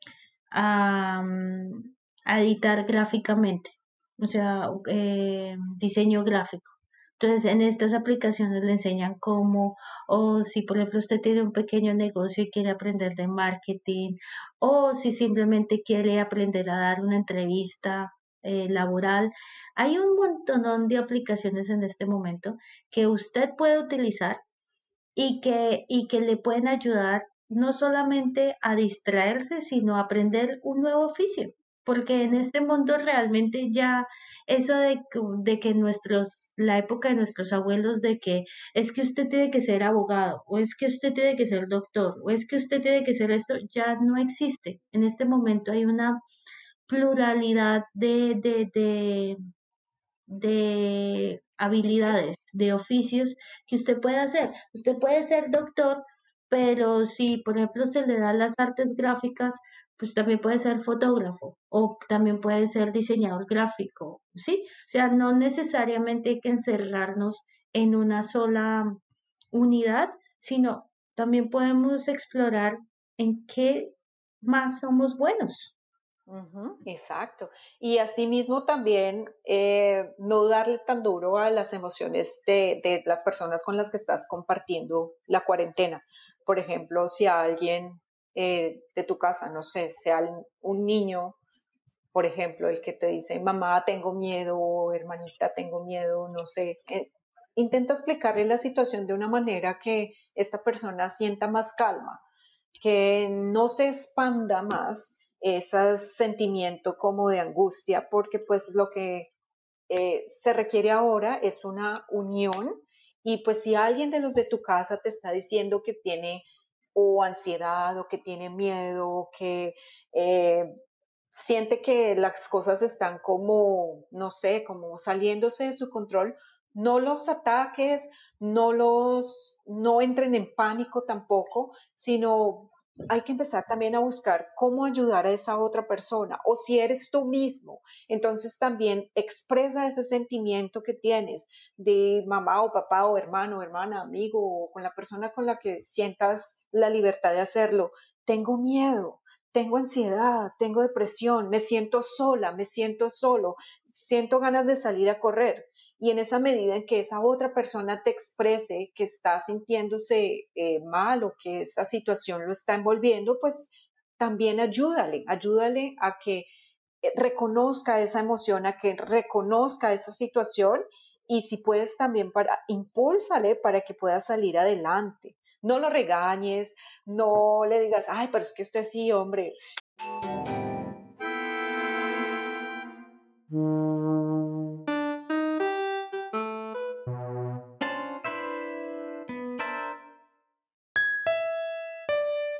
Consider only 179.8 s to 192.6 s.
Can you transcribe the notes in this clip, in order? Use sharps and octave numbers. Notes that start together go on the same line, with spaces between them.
G#3 B3 F#4 A5
F2 C3 D#3 G3 F#4
A2 G3 B3 G5
A#3 B3 E4 F4 A4 G5
D#3
D4
D#4
G4
G4
A3
B4
B2
C#4 D4 F4 C5 A5
D4 E4 B4 C5 E5
B3
D4 A#4 C5 E5 A5
G#6
E5
D5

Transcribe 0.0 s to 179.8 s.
a, editar gráficamente, o sea, eh, diseño gráfico. Entonces, en estas aplicaciones le enseñan cómo, o si por ejemplo usted tiene un pequeño negocio y quiere aprender de marketing, o si simplemente quiere aprender a dar una entrevista eh, laboral. Hay un montón de aplicaciones en este momento que usted puede utilizar y que, y que le pueden ayudar no solamente a distraerse, sino a aprender un nuevo oficio porque en este mundo realmente ya eso de, de, que nuestros, la época de nuestros abuelos, de que es que usted tiene que ser abogado, o es que usted tiene que ser doctor, o es que usted tiene que ser esto, ya no existe. En este momento hay una pluralidad de, de, de, de habilidades, de oficios que usted puede hacer. Usted puede ser doctor, pero si, por ejemplo, se le da las artes gráficas, pues también puede ser fotógrafo o también puede ser diseñador gráfico, ¿sí? O sea, no necesariamente hay que encerrarnos en una sola unidad, sino también podemos explorar en qué más somos buenos. Exacto. Y asimismo también eh, no darle tan duro a las emociones de, de, las personas con las que estás compartiendo la cuarentena. Por ejemplo, si alguien eh, de tu casa, no sé, sea un niño, por ejemplo, el que te dice, mamá, tengo miedo, hermanita, tengo miedo, no sé. Eh, intenta explicarle la situación de una manera que esta persona sienta más calma, que no se expanda más ese sentimiento como de angustia, porque pues lo que eh, se requiere ahora es una unión. Y pues si alguien de los de tu casa te está diciendo que tiene o ansiedad o que tiene miedo o que eh, siente que las cosas están como, no sé, como saliéndose de su control, no los ataques, no los, no entren en pánico tampoco, sino hay que empezar también a buscar cómo ayudar a esa otra persona. O si eres tú mismo, entonces también expresa ese sentimiento que tienes de mamá o papá o hermano o hermana, amigo o con la persona con la que sientas la libertad de hacerlo. Tengo miedo, tengo ansiedad, tengo depresión, me siento sola, me siento solo, siento ganas de salir a correr. Y en esa medida en que esa otra persona te exprese que está sintiéndose eh, mal o que esa situación lo está envolviendo, pues también ayúdale, ayúdale a que eh, reconozca esa emoción, a que reconozca esa situación y si puedes también para impúlsale para que pueda salir adelante No lo regañes, no le digas, ay, pero es que usted sí, hombre,